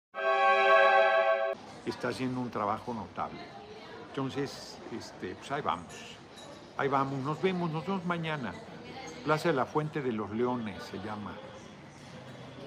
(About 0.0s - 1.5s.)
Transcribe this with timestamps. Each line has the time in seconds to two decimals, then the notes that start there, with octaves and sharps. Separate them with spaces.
0.18 G4 C#5 E5 G5 G#5